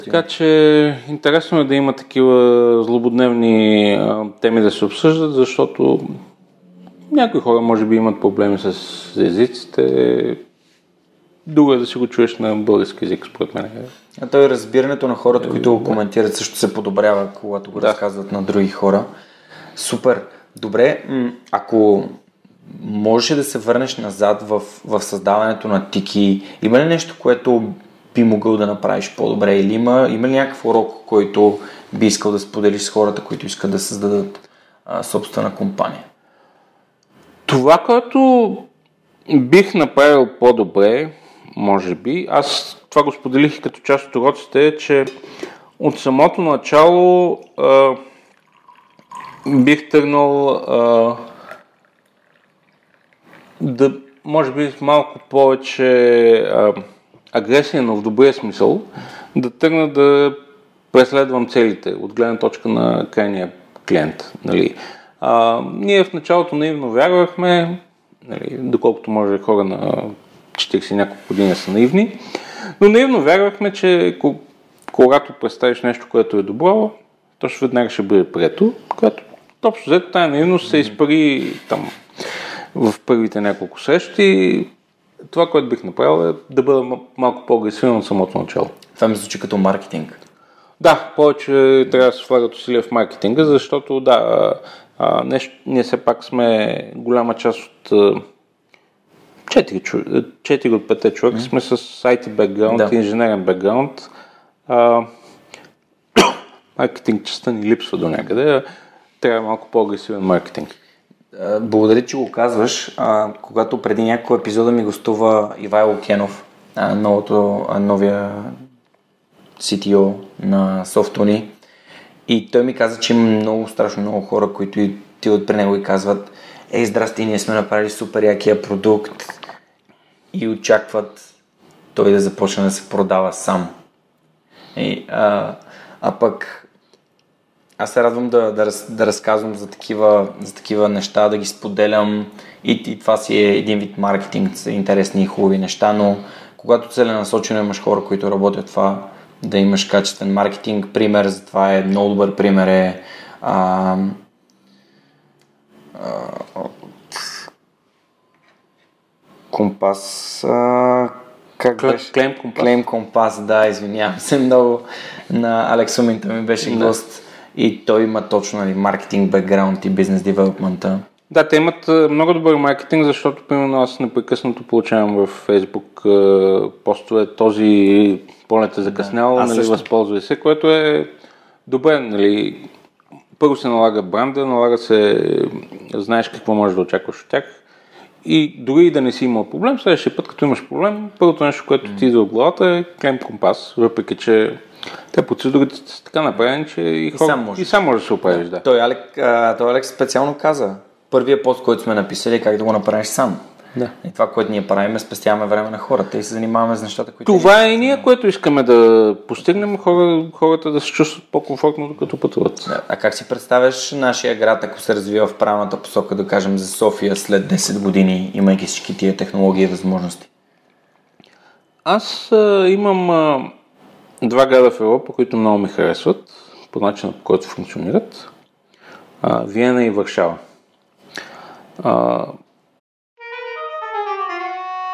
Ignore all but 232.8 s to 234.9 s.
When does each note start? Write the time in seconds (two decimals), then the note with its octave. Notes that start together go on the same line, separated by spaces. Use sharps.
233.20 A#4
233.32 B4
233.44 A#4
233.56 D#5
233.69 D#5
233.81 A4
233.93 G#4
234.06 G4
234.18 F#4
234.29 F4
234.39 F#4